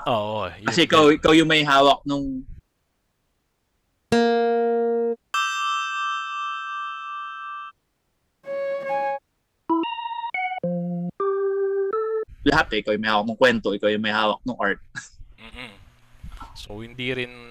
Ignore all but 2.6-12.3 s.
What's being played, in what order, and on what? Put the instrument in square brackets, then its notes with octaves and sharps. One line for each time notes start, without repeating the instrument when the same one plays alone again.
[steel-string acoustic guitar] A#3
[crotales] D6 E6 G6 E7 G7
[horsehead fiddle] C#5
C#5 G#5
[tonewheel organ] E4
A#5
F#5
F3
G4
A4